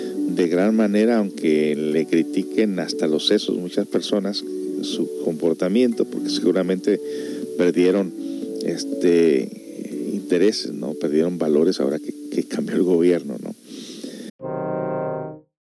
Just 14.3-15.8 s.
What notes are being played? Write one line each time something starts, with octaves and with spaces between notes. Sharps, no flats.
B1 C3 D#3 F#3 C5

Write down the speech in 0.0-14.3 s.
de gran manera, aunque le critiquen hasta los sesos muchas personas su comportamiento, porque seguramente perdieron este intereses, ¿no? Perdieron valores ahora que, cambió el gobierno, ¿no?